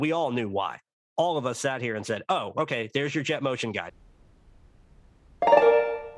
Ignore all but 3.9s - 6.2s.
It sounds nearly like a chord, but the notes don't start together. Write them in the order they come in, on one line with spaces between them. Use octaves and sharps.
F5 A#5 D5 A5 A#4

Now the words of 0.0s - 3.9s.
we all knew why all of us sat here and said, "Oh, okay, there's your jet motion guy.